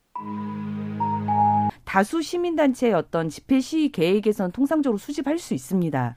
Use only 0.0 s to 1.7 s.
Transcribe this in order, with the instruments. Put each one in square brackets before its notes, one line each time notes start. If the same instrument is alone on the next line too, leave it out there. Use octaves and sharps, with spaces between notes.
[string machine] G#2 D#3 G#3 [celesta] B5
[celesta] A#5
G#5